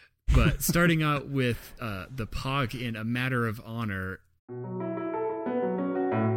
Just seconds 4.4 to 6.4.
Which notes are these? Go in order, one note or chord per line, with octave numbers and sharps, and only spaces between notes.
B2
F#3
E4
E4
A4
E4
B3
F#3
C#4
F#4
A2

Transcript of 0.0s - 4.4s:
but starting out with uh, the Pagh in a matter of honor,